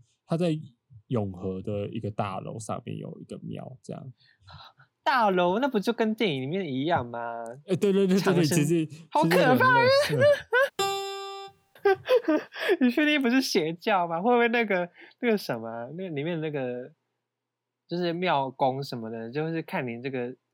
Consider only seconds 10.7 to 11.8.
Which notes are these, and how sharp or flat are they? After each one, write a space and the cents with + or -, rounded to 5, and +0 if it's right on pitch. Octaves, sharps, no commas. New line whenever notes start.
G4 +5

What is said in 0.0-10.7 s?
它在永和的一个大楼上面有一个庙，这样。大楼那不就跟电影里面一样吗？哎，对对对对对，其实好可怕！